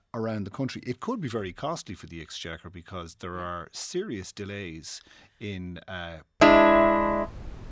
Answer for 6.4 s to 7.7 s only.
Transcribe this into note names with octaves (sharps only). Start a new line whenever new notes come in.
G#3 D4 E4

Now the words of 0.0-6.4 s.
around the country. It could be very costly for the Exchequer because there are serious delays in uh,